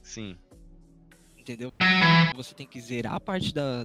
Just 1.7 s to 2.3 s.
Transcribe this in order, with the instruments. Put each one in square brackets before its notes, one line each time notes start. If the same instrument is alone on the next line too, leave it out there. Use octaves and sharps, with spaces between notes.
[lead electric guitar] F#3
E3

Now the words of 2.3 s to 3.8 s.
Você tem que zerar a parte da.